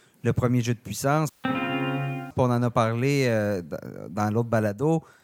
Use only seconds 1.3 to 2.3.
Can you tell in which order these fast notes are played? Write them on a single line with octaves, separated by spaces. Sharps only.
C4 C#3 F4